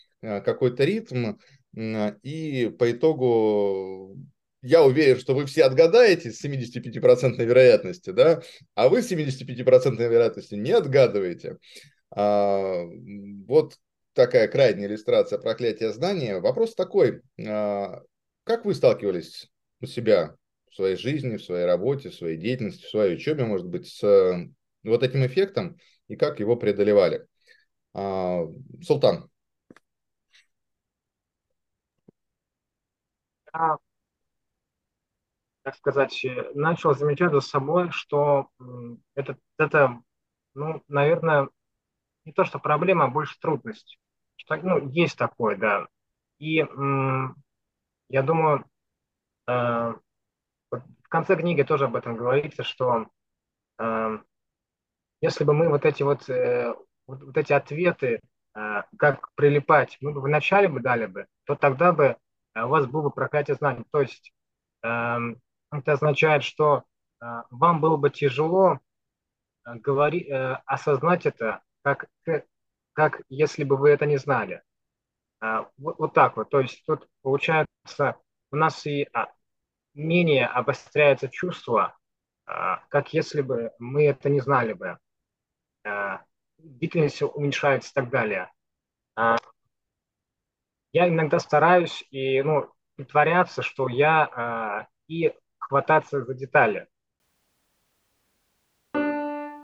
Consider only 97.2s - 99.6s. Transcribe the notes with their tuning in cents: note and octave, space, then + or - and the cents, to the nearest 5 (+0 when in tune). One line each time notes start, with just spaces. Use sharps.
D4 -5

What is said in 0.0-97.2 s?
а, какой-то ритм, и по итогу я уверен, что вы все отгадаете с 75% вероятностью, да, а вы с 75% вероятностью не отгадываете. А, вот такая крайняя иллюстрация проклятия знания. Вопрос такой, а, как вы сталкивались у себя своей жизни, в своей работе, в своей деятельности, в своей учебе, может быть, с э, вот этим эффектом и как его преодолевали. А, Султан. Я, так сказать, начал замечать за собой, что это, это ну, наверное, не то, что проблема, а больше трудность. Что, ну, есть такое, да. И я думаю, э, конце книги тоже об этом говорится, что э, если бы мы вот эти вот, э, вот, вот эти ответы, э, как прилипать, мы бы вначале бы дали бы, то тогда бы э, у вас было бы проклятие знаний. То есть э, это означает, что э, вам было бы тяжело э, говори, э, осознать это, как, как если бы вы это не знали. Э, вот, вот так вот. То есть тут получается у нас и а, менее обостряется чувство, а, как если бы мы это не знали бы. А, длительность уменьшается и так далее. А, я иногда стараюсь и ну, притворяться, что я и хвататься за детали.